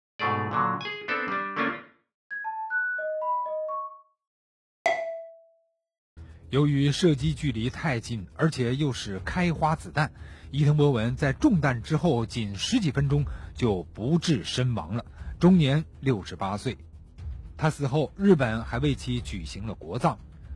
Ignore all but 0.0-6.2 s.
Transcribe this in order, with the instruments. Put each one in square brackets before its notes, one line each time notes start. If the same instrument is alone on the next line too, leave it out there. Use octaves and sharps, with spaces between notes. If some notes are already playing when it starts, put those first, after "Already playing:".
[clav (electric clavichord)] G#2 B2 A3 G#4 D5
A#2 D3 F#3
G#4 G#5
B3 C4 D4 A4
G3 D4
A3 A#3 C#4 D4 F4
[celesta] G#6
A5
F#6
D#5
B5
D#5
C#6
[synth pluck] E5